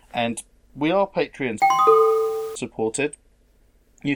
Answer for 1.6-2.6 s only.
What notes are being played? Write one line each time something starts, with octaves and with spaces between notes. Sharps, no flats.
G5
C6
D#6
A4